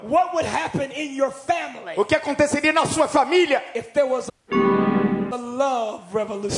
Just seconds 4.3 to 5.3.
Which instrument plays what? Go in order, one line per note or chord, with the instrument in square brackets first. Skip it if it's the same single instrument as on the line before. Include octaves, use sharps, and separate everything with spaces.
[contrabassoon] D1 [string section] G3 G#3 [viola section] B3 [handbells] G4 C#6